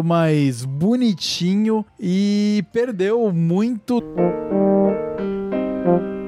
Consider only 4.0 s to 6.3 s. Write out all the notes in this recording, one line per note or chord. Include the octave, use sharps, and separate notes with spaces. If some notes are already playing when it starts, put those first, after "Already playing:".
Already playing: D#3
F3 A#3 D#4 A4
D#3 G3
A#3 D#4 A4
G3
C4 D#4
F3 G3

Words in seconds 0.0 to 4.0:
mais bonitinho e perdeu muito